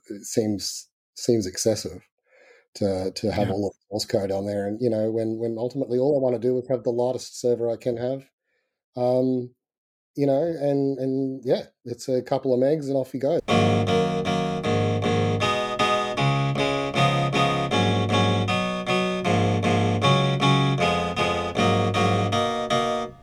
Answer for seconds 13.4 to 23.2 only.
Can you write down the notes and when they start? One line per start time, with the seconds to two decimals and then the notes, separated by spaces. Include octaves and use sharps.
13.48 A#1 G#2 D#3 F#3 A#3
13.87 F#2 D#3 A#3
14.25 F#2 D#3 A#3
14.64 A#1 G#2 D#3
15.02 A#1 G#2 D#3
15.40 B2 G#3 B3 D#4
15.79 B2 G#3 B3 D#4
16.17 C#2 C#3 G#3
16.56 C#2 C#3 G#3
16.94 C#2 C#3 F3 B3 D#4
17.33 C#2 C#3 F3 B3 D#4
17.71 A#1 G#2 F#3 C#4
18.09 A#1 G#2 F#3 C#4
18.48 B2 F#3 B3
18.87 B2 F#3 B3
19.25 A#1 G#2 F3
19.63 A#1 G#2 F3
20.02 C#2 C#3 F#3 C#4
20.40 C#2 C#3 F#3 C#4
20.78 F2 F3 G#3 B3
21.17 F2 F3 G#3 B3
21.55 A#1 G#2 F#3 A#3 D#4
21.94 A#1 G#2 F#3 A#3 D#4
22.32 B2 A#3 D#4
22.70 B2 A#3 D#4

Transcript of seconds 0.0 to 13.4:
It seems seems excessive to to have yeah. all the source code on there. And you know, when when ultimately all I want to do is have the lightest server I can have. Um, you know, and and yeah, it's a couple of megs and off you go.